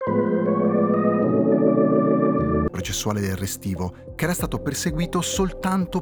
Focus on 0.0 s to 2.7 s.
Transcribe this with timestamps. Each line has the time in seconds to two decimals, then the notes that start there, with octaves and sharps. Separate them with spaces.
0.01 C5
0.07 A2 F3 G#3 B3 B4
0.26 C5
0.46 C#5
0.65 D5
0.94 D#5
1.23 C3 D#3 F#3 A3 C#4
1.52 D5
2.39 D#2 D#3 F#3 A3